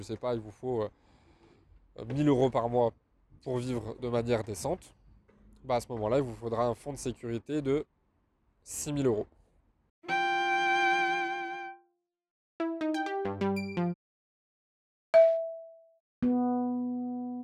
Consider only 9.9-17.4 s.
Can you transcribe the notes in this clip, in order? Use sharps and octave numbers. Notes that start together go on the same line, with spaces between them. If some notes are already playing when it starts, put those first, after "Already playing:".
F4 G5
E4
D#4
G5
G4
G2
G3
D7
F3
E5
B3